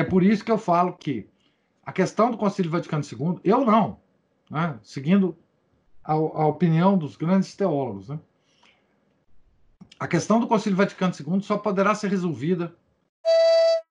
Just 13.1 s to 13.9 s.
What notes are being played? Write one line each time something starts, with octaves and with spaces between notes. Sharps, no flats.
E5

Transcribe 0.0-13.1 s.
é por isso que eu falo que a questão do Concílio Vaticano II, eu não, né? seguindo a, a opinião dos grandes teólogos, né? A questão do Concílio Vaticano II só poderá ser resolvida